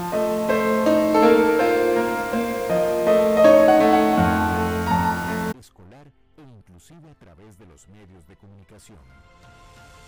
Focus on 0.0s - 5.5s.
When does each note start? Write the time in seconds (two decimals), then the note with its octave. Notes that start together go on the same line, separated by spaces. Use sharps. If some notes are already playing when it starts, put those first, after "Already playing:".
Already playing: F3 A5
0.12 A3 D#5
0.49 A3 C5
0.86 D#4
1.14 A4
1.22 A#3 A#4
1.59 F4 C5
1.96 A#3 A#4
2.33 A#3 C5
2.70 F3 D#5
3.07 A3 D#5
3.37 D#5
3.44 D#4 C#5
3.68 F#5
3.80 A3
3.93 F#5
4.18 F2
4.54 A3
4.87 A#5
4.90 F2 A5
5.28 A3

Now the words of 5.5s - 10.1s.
escolar e inclusive a través de los medios de comunicación.